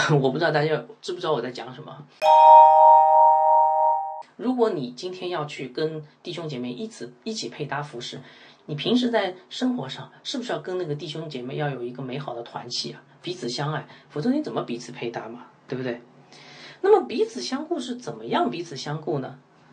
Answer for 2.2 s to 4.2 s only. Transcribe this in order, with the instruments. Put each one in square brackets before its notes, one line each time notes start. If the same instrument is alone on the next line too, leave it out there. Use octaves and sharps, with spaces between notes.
[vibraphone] D#5 G5 G#5 A#5